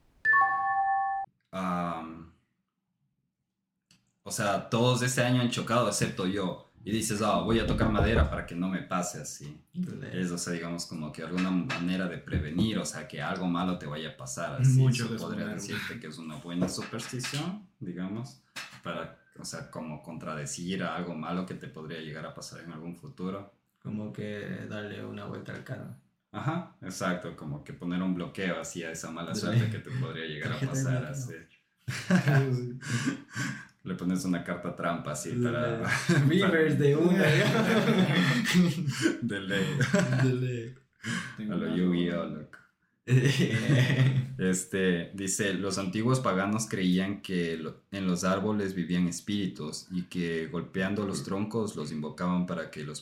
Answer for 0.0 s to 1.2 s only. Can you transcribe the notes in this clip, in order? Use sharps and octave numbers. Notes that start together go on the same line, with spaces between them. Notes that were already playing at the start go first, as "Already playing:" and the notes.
A6
C#6
G5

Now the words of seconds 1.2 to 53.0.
am, o sea, todos este año han chocado, excepto yo. Y dices, ah, voy a tocar madera para que no me pase así. Es, o sea, digamos, como que alguna manera de prevenir, o sea, que algo malo te vaya a pasar. Así, Mucho Eso podría decirte que es una buena superstición, digamos, para, o sea, como contradecir a algo malo que te podría llegar a pasar en algún futuro. Como que darle una vuelta al carro. Ajá, exacto, como que poner un bloqueo así a esa mala suerte que te podría llegar a pasar. Así. Le pones una carta trampa así para... Beavers de una. de ley. De ley. A lo Yu-Gi-Oh, loco. Este, dice, los antiguos paganos creían que en los árboles vivían espíritus y que golpeando los troncos los invocaban para que los